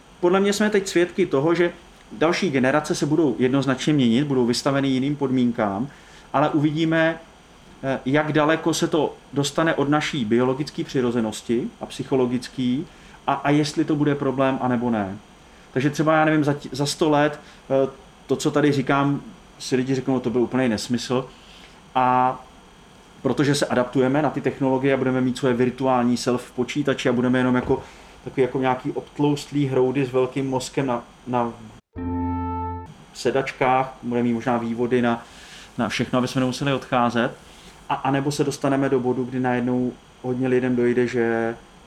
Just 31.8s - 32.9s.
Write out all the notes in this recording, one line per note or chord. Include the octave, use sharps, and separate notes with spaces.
F2 C4 A4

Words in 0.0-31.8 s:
podle mě jsme teď svědky toho, že další generace se budou jednoznačně měnit, budou vystaveny jiným podmínkám, ale uvidíme, eh, jak daleko se to dostane od naší biologické přirozenosti a psychologické a, a jestli to bude problém, anebo ne. Takže třeba, já nevím, za, za 100 let eh, to, co tady říkám, si lidi řeknou, to byl úplný nesmysl. A protože se adaptujeme na ty technologie a budeme mít svoje virtuální self v počítači a budeme jenom jako takový jako nějaký obtloustlý hroudy s velkým mozkem na, na